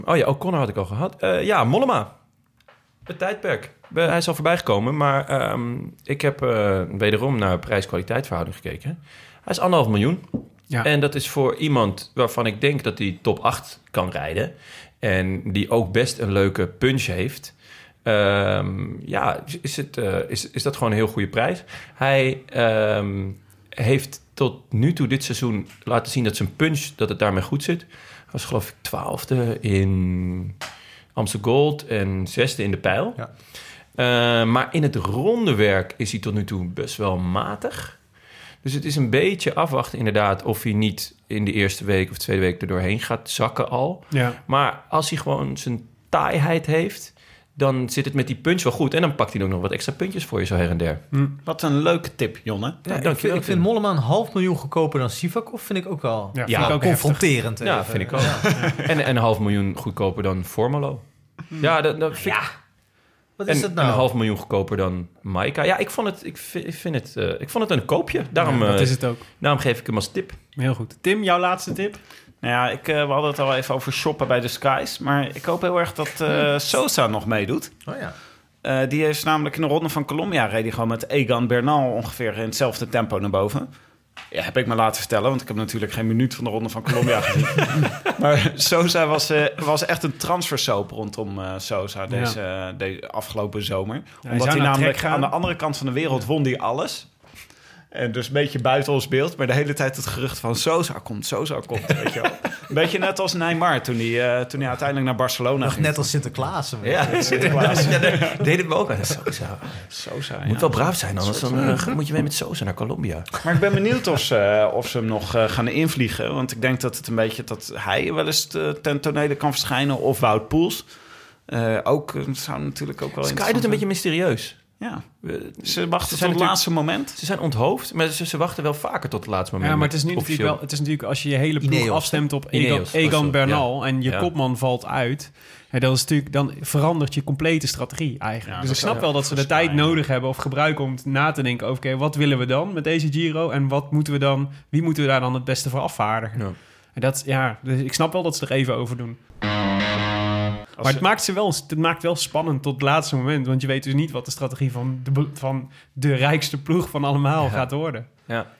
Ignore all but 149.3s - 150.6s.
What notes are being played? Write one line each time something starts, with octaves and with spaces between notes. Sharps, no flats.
G#2
G2
G#2
G#2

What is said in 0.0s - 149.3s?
Oh ja, O'Connor had ik al gehad. Eh, ja, Mollema. Het tijdperk. Hij is al voorbij gekomen, maar ehm, ik heb eh, wederom naar prijs-kwaliteit verhouding gekeken. Hij is anderhalf miljoen. Ja. En dat is voor iemand waarvan ik denk dat hij top 8 kan rijden. En die ook best een leuke punch heeft. Ehm, ja, is, het, eh, is, is dat gewoon een heel goede prijs. Hij ehm, heeft tot nu toe dit seizoen laten zien dat zijn punch, dat het daarmee goed zit. Hij was geloof ik twaalfde in Amsterdam Gold en zesde in de pijl. Ja. Eh, maar in het ronde werk is hij tot nu toe best wel matig. Dus het is een beetje afwachten inderdaad of hij niet in de eerste week of tweede week er doorheen gaat zakken al. Ja. Maar als hij gewoon zijn taaiheid heeft, dan zit het met die punch wel goed. En dan pakt hij ook nog wat extra puntjes voor je zo her en der. Wat een leuke tip, Jonne. Ja, ik, dankjewel, vind, ik vind. Mollema een half miljoen goedkoper dan Sivakov. Vind ik ook wel Ja, ik ook confronterend. Ja, vind ik ook. En, en een half miljoen goedkoper dan Formalo. Ja, dat, dat vind ik- Wat En is dat nou? een half miljoen goedkoper dan Maika. Ja, ik vond het, ik vind, ik vind het, eh, ik vond het een koopje. Daarom, Ja, dat eh, is het ook. daarom geef ik hem als tip. Heel goed. Tim, jouw laatste tip? Nou ja, ik, eh, we hadden het al even over shoppen bij de Skies. Maar ik hoop heel erg dat eh, Sosa nog meedoet. Oh ja. Eh, die is namelijk in de ronde van Colombia... reed hij gewoon met Egan Bernal ongeveer in hetzelfde tempo naar boven. Ja, heb ik me laten vertellen, want ik heb natuurlijk geen minuut van de ronde van Colombia gezien. maar Sosa was, eh, was echt een transfersoap rondom eh, Sosa deze, deze afgelopen zomer. hij Omdat hij naar namelijk aan de andere kant van de wereld won hij alles. En dus een beetje buiten ons beeld, maar de hele tijd het gerucht van Sosa komt, Sosa komt, weet je wel. Een beetje net als Neymar toen hij, eh, toen hij uiteindelijk naar Barcelona Nog ging. net als Sinterklaas. Ja, Sinterklaas. ja, het me ook aan. Sosa. Sosa, Moet ja. wel braaf zijn, anders dan, eh, moet je mee met Sosa naar Colombia. Maar ik ben benieuwd of ze, of ze hem nog eh, gaan invliegen. Want ik denk dat het een beetje dat hij wel eens te- ten tonele kan verschijnen. Of Wout Poels. Eh, ook eh, zou natuurlijk ook wel Sky doet een beetje mysterieus. Ja, ze wachten Ze tot het laatste moment. Ze zijn onthoofd, maar ze, ze wachten wel vaker tot het laatste moment. Ja, maar het is nu natuurlijk wel... Het is natuurlijk als je je hele ploeg Ineos. afstemt op Egan, Ineos, Egan Bernal... en je Ja. kopman valt uit... dan, is natuurlijk, dan verandert je complete strategie eigenlijk. Ja, dus ik snap wel dat ze de tijd nodig hebben... of gebruiken om na te denken over... oké, wat willen we dan met deze Giro... en wat moeten we dan... wie moeten we daar dan het beste voor afvaardigen? Ja. En dat, ja, dus ik snap wel dat ze er even over doen.